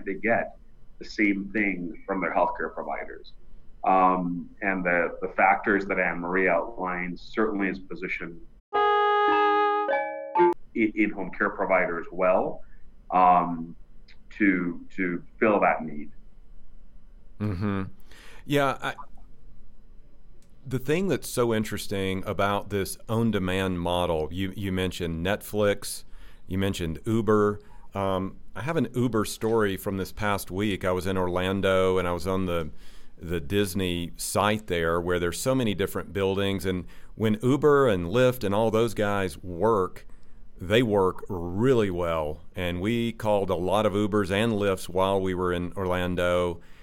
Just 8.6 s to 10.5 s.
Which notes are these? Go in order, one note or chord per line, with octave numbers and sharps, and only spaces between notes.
G#4 A#4 F#5
D#4 A#5
C#5 D#5 G#5
F4 G#4 A5